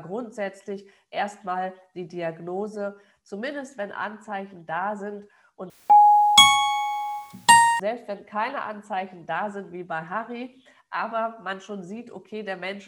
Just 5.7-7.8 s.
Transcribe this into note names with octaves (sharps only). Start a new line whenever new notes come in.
G#5
C#6
A#5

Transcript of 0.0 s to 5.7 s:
grundsätzlich erstmal die Diagnose, zumindest wenn Anzeichen da sind und